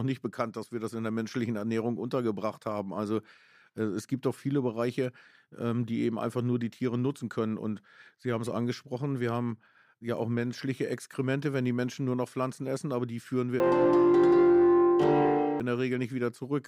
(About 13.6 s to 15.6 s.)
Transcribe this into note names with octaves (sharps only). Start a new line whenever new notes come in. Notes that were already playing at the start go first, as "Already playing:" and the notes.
Already playing: C3 F3 A#3 C5 D5
D4
F4
G4
F4
G4
D3 G3 A#3